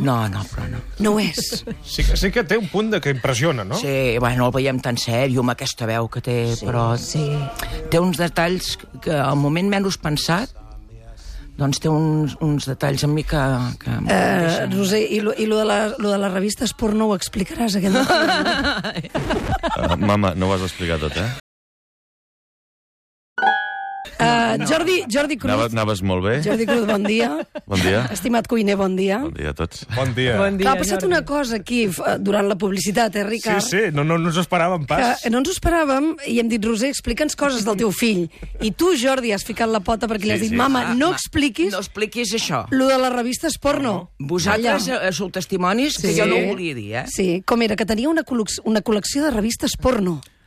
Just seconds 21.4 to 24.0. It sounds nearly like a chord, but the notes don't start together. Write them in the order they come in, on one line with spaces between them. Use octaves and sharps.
F#6 G5 G#5